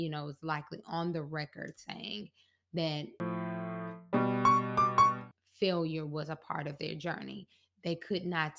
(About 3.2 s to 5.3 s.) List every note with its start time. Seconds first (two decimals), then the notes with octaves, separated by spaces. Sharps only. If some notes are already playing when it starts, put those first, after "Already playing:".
Already playing: A2 F3
4.13 B2 G3
4.45 C#6
4.77 D6
4.98 C#6